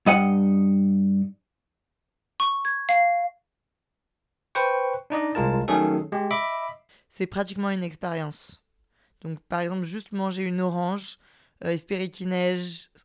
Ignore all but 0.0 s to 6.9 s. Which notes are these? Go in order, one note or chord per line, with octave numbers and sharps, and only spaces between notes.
G2 D#5 F#5
C#6
G#6
F5
B4 C5 G5 C#6
D4 D#4 D5 D#5
C2 G#3 F4 A#4 A5
D#3 F#3 A3 C#4 G#4 A4
G#3 G4
D#5 E5 B5 D6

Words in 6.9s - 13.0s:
c'est pratiquement une expérience. Donc par exemple juste manger une orange, euh, espérer qu'il neige,